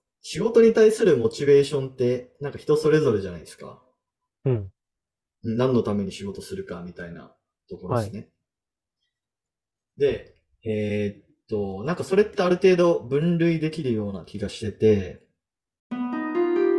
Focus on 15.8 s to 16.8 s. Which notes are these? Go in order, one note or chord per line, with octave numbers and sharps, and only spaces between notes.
B3
D#4
F4
G4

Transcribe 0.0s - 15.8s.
仕事に対するモチベーションって、なんか人それぞれじゃないですか。うん。何のために仕事するかみたいなところですね。で、えーっと、なんかそれってある程度分類できるような気がしてて、